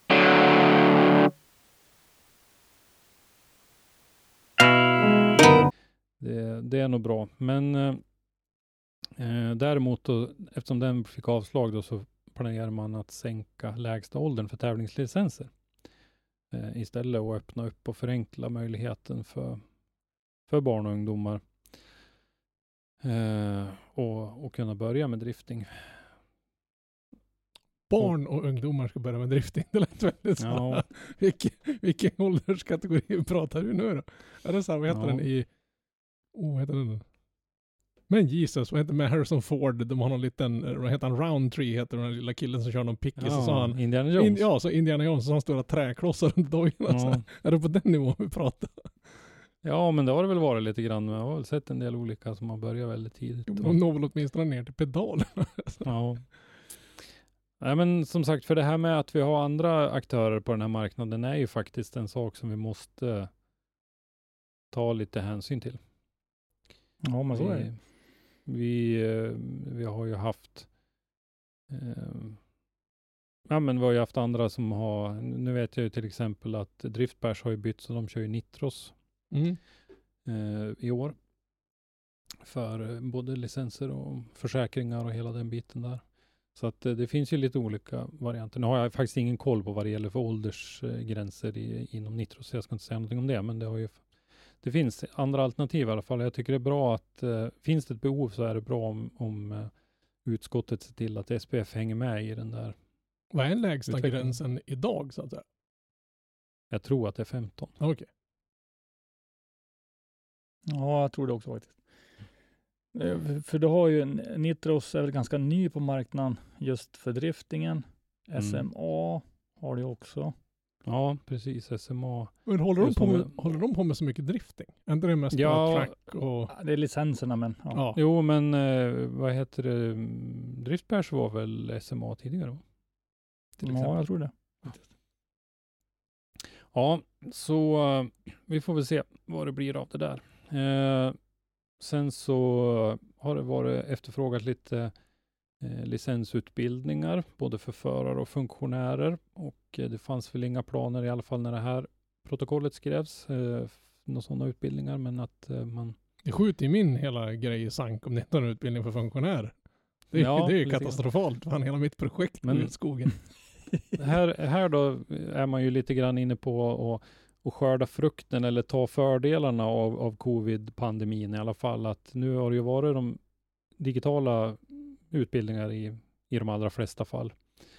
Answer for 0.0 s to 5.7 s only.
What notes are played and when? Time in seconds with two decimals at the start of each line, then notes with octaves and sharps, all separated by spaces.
0.10 D3 F#3
4.60 B2 E4 F5
4.98 G#3
5.39 F#1 D3 B3 D#4 A#4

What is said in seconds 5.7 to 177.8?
det, det är nog bra. Men eh, däremot då, eftersom den fick avslag då, så planerar man att sänka lägsta åldern för tävlingslicenser eh, istället och öppna upp och förenkla möjligheten för, för barn och ungdomar eh, och, och kunna börja med drifting. barn och ungdomar ska börja med drifting. Det lät väldigt så. Ja, Vilken, vilken ålderskategori pratar vi nu då? Är det så här, vad heter Ja. den i... Oh, vad heter den? Men Jesus, vad heter med Harrison Ford? De har någon liten, vad heter han, Roundtree heter den lilla killen som kör någon pickis. och så han, Indiana Jones. in, ja, så Indiana Jones, så har han stora träklossar runt dojorna. Så ja. Är det på den nivån vi pratar? ja, men det har det väl varit lite grann. Jag har väl sett en del olika som har börjat väldigt tidigt. De når väl åtminstone ner till pedalerna. Ja. Nej, men som sagt, för det här med att vi har andra aktörer på den här marknaden är ju faktiskt en sak som vi måste ta lite hänsyn till. Ja, men så är det. Vi, eh, vi har ju haft eh, Ja men vi har ju haft andra som har, nu vet jag ju till exempel att Driftbärs har ju bytt så de kör ju Nitros Mm. eh, i år. För både licenser och försäkringar och hela den biten där. Så att det finns ju lite olika varianter. Nu har jag faktiskt ingen koll på vad det gäller för åldersgränser i, inom Nitros, så jag ska inte säga någonting om det, men det har ju det finns andra alternativ i alla fall. Jag tycker det är bra att eh, finns det ett behov så är det bra om, om eh, utskottet ser till att SPF hänger med i den där. Vad är lägsta gränsen idag så att säga? Jag tror att det är 15. Okej. Ja, jag tror det också faktiskt. Eh, för- du har ju, Nitros är väl ganska ny på marknaden just för driftingen. Mm. SMA har det också. Ja, precis. SMA. Men håller de, på med, en- håller de på med så mycket drifting? Är inte det mest Ja. track och... Ja, Det är licenserna men ja. Ja. Jo, men eh, vad heter det? Mm, Driftbärs var väl SMA tidigare? Va? Till ja, exempel. jag tror det. Ja, så eh, vi får väl se vad det blir av det där. Eh, sen så har det varit efterfrågat lite eh, licensutbildningar, både för förare och funktionärer. Och eh, det fanns väl inga planer, i alla fall när det här protokollet skrevs, eh, några sådana utbildningar, men att eh, man Det skjuter ju min hela grej i sank om det inte har en utbildning för funktionärer. Det är, Ja, det är ju katastrofalt. Fan, hela mitt projekt Men- i skogen. här, här då är man ju lite grann inne på att och skörda frukten eller ta fördelarna av, av covid-pandemin i alla fall. Att nu har det ju varit de digitala utbildningar i, i de allra flesta fall.